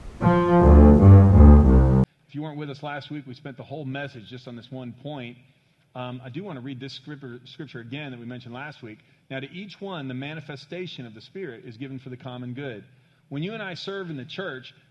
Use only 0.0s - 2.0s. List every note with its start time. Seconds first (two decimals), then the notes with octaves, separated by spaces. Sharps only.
0.22 F3
0.64 D2
1.00 G2
1.34 D2
1.66 C2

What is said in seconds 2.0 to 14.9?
If you weren't with us last week, we spent the whole message just on this one point. Um, I do want to read this scripture, scripture again that we mentioned last week. Now, to each one, the manifestation of the Spirit is given for the common good. When you and I serve in the church,